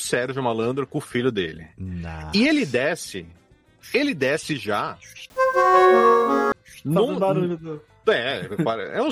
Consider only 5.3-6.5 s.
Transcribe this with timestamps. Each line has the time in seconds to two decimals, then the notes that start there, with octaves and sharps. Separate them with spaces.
5.38 C5
5.55 F#4 C5
5.74 C#5
5.92 A#3
6.27 C#4 G#4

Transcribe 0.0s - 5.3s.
Sérgio Malandro com o filho dele. E ele desce, ele desce já.